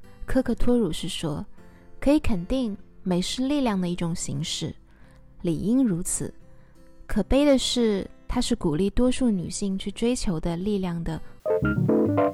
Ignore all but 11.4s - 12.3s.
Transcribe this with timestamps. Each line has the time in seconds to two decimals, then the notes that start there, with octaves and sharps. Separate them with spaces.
11.46 A4 C5 D#5
11.62 C#2 G#3 D#4 F6
11.76 A#2 D3 F#3
11.88 A3 C#4 D#4 F4 A4 B4
12.06 G#2 D4
12.17 D4 B4 D5 E5 F5 C6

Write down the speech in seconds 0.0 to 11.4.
科克托鲁是说，可以肯定。美是力量的一种形式，理应如此。可悲的是，它是鼓励多数女性去追求的力量的